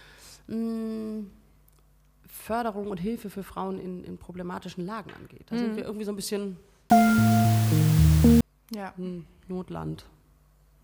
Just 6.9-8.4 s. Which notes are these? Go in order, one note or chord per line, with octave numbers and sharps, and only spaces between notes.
A3 F5
A2
A2
D#3
D#2
A#3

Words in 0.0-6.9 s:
mh, Förderung und Hilfe für Frauen in, in problematischen Lagen angeht. Da sind wir irgendwie so ein bisschen